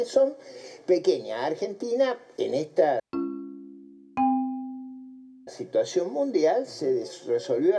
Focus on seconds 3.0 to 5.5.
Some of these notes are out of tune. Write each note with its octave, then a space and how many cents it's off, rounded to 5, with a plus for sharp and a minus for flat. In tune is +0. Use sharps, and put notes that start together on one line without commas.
G#3 -5 C#4 +0 F4 -40
C4 -20 G5 +35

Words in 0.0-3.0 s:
son pequeñas. Argentina, en esta